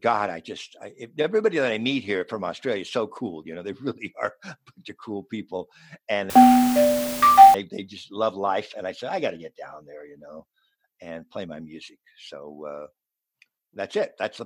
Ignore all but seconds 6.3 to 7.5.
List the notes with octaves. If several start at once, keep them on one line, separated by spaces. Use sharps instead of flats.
B3
D5
D6
G5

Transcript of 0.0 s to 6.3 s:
God, I just, I, everybody that I meet here from Australia is so cool. You know, they really are a bunch of cool people and